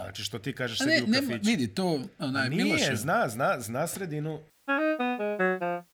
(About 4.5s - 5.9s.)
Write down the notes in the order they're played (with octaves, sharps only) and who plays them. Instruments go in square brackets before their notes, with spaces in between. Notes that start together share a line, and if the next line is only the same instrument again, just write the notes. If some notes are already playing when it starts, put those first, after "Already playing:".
[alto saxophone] C#4
D#4
B3
G#3
F#3
F3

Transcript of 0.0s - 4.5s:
Znači, što ti kažeš ne, u ne, kafiću. vidi, to, onaj, Nije, Miloše, zna, zna, zna sredinu.